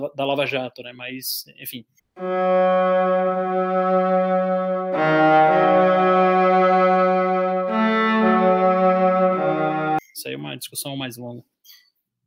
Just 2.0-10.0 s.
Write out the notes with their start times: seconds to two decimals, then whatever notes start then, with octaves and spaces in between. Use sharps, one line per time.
2.20 F#3
3.29 F#3
4.94 D#3
5.50 F#3
7.69 A3
8.24 F#3
9.34 D#3